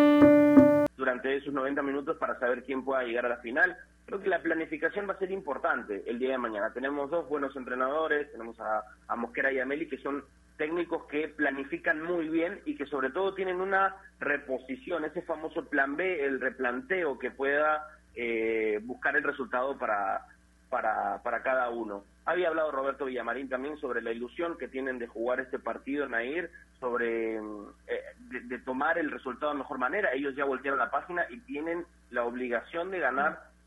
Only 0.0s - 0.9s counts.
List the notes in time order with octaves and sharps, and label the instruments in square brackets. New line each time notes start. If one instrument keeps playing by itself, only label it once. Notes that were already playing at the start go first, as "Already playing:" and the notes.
Already playing: [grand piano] D4
D4
D4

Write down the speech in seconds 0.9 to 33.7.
durante esos 90 minutos para saber quién pueda llegar a la final. Creo que la planificación va a ser importante el día de mañana. Tenemos dos buenos entrenadores, tenemos a, a Mosquera y a Meli, que son técnicos que planifican muy bien y que sobre todo tienen una reposición, ese famoso plan B, el replanteo que pueda eh, buscar el resultado para, para, para cada uno. Había hablado Roberto Villamarín también sobre la ilusión que tienen de jugar este partido en Nair, sobre eh, de, tomar el resultado de mejor manera. Ellos ya voltearon la página y tienen la obligación de ganar